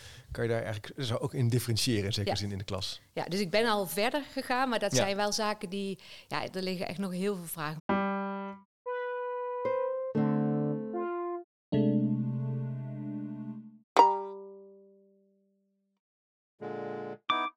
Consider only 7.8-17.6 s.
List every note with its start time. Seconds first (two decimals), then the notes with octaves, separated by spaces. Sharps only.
7.89 G3
8.86 B4
9.65 C5
10.15 D3 A3 C4
10.93 F4
11.72 C3 G#3 A3 D4
13.97 G3 A#5
16.61 A#2 D3 G#3
17.30 B3 D#4 E4 D6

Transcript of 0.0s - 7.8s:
Kan je daar eigenlijk zou ook in differentiëren in zekere zin in de klas. Ja, dus ik ben al verder gegaan, maar dat zijn wel zaken die, ja, er liggen echt nog heel veel vragen.